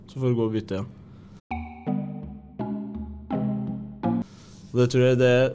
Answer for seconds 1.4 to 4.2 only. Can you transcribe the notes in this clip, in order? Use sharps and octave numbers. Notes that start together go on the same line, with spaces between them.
D#2 F#5
D3 G3 B3
C#2
B2 G#3 C#4
D2
C3 E3 G#3 C4
A#1
A2 F3 A#3 C#4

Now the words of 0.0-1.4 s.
Så får vi gå og bytte igjen.